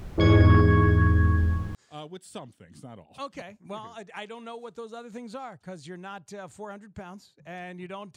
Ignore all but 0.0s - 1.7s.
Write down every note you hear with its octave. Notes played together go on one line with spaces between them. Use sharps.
E2 G#2 C#6 G#6